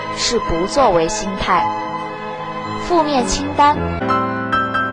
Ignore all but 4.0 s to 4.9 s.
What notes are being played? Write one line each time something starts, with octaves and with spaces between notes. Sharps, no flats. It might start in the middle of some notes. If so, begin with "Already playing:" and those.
Already playing: A2 G3 C4 F#6
C6 E6
E6 G6
E6 G6